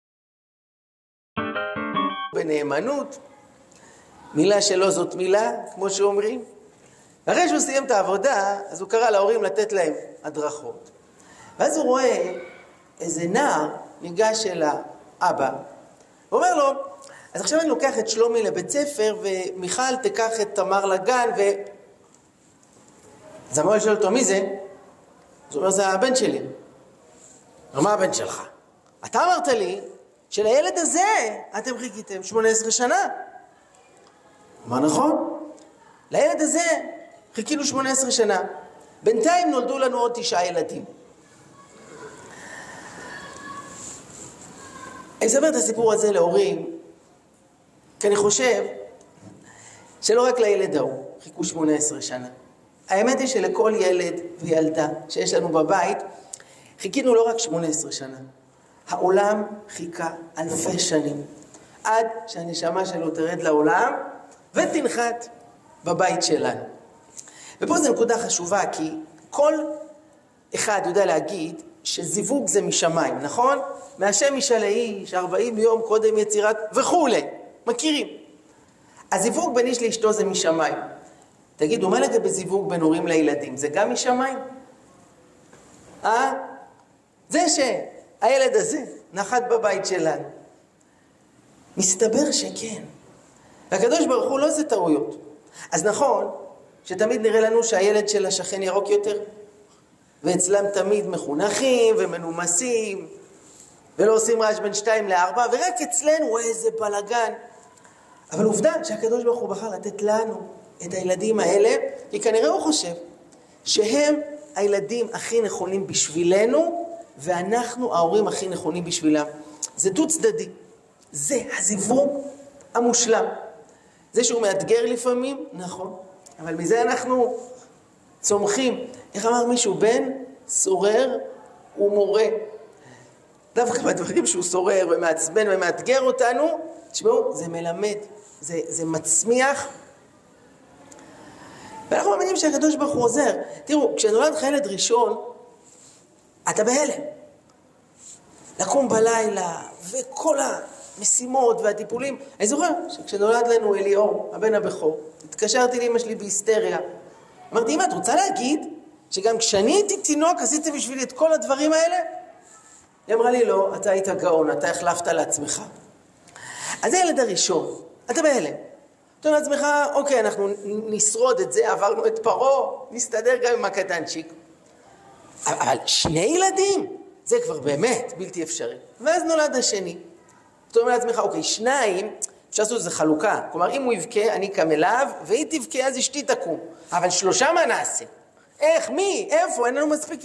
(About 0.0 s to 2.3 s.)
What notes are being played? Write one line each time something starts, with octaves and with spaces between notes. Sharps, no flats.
A3 D4 G4
G#4 C5 D#5 G5 F6
A3 D4 A#4 C5
G3 G#3 C#4 D4 C#6
G5 C#6